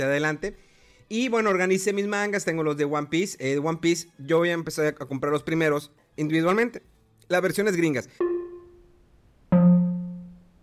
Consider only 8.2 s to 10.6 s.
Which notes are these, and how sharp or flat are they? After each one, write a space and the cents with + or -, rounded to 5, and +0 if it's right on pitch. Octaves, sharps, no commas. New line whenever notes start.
F4 +5
F3 +25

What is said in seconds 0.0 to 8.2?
adelante. Y bueno, organicé mis mangas, tengo los de One Piece. Eh, One Piece yo voy a empezar a comprar los primeros individualmente. Las versiones gringas.